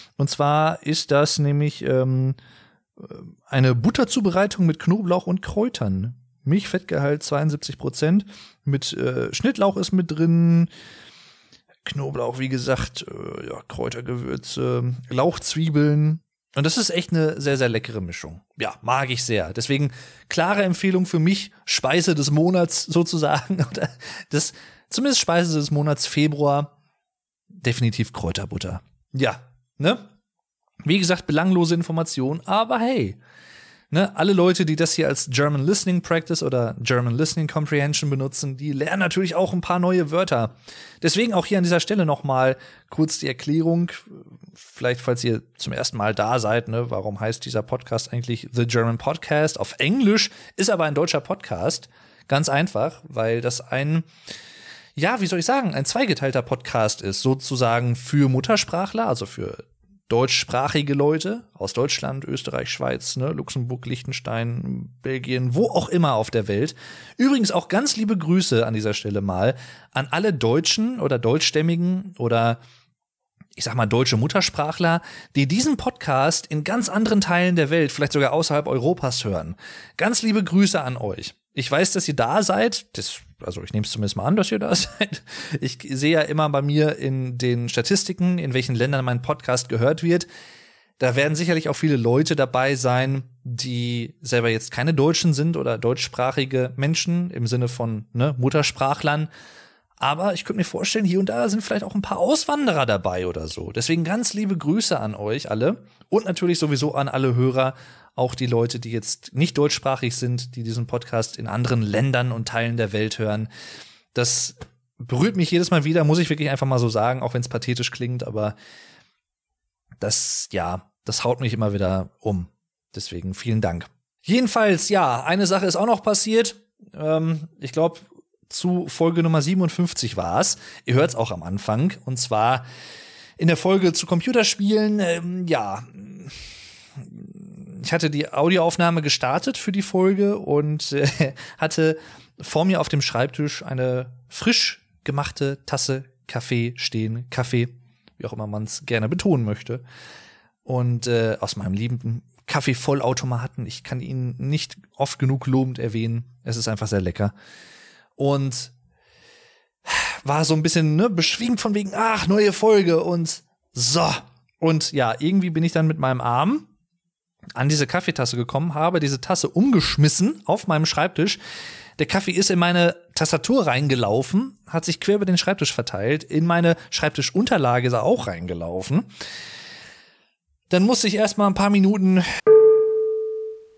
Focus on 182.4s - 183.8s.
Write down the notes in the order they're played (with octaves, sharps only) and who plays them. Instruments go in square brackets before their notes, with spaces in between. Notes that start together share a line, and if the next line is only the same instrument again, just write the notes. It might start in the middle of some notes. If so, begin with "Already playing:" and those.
[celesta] A4